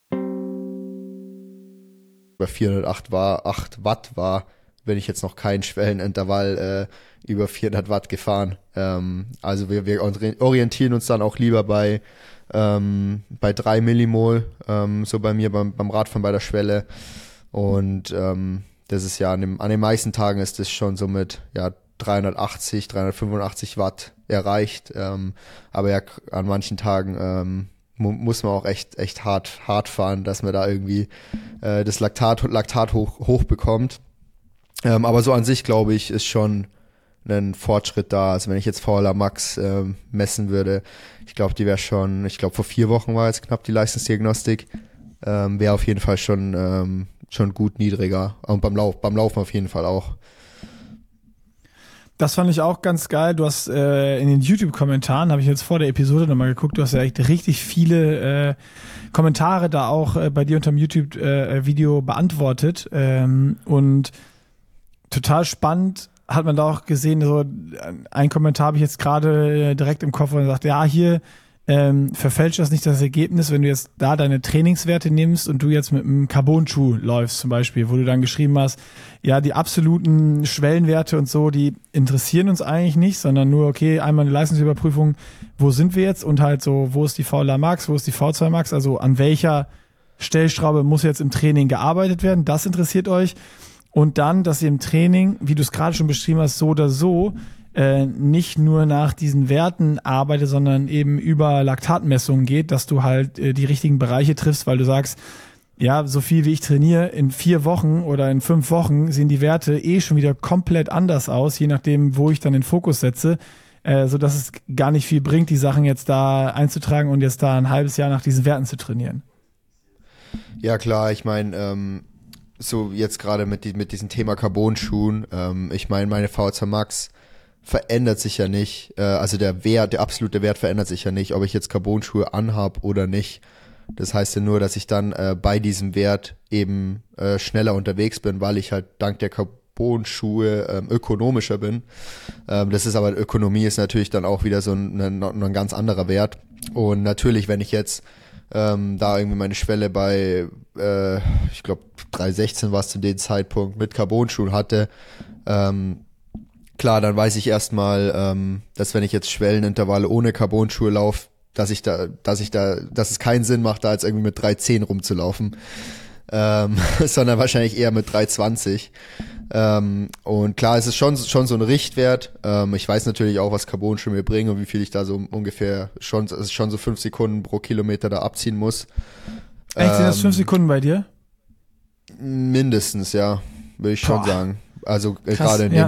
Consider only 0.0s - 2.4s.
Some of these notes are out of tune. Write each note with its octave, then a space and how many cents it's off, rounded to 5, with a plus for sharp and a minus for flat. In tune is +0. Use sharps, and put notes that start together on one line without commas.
G3 -35 C4 +0